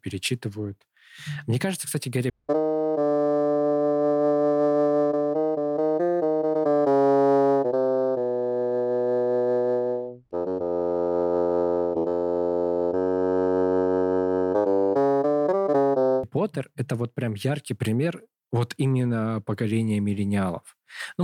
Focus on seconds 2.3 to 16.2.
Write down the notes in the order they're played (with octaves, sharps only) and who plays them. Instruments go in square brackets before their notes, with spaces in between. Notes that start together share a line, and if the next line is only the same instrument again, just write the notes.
[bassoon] D3
D#3
D3
D3
D#3
D3
D#3
F3
D#3
D#3
D#3
D3
C#3
B2
C3
B2
F2
F#2
F2
E2
F2
F#2
G#2
G2
C#3
D3
F#3
G3
D3
C#3
C3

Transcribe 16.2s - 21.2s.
Поттер это вот прям яркий пример вот именно поколения миллениалов. Ну,